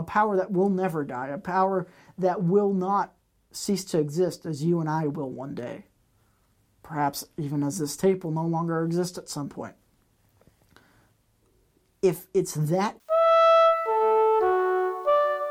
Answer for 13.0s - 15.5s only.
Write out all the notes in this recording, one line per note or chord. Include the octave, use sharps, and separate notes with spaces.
E5
A4
F#4
D5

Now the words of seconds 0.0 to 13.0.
power that will never die, a power that will not cease to exist as you and I will one day. Perhaps even as this tape will no longer exist at some point. If it's that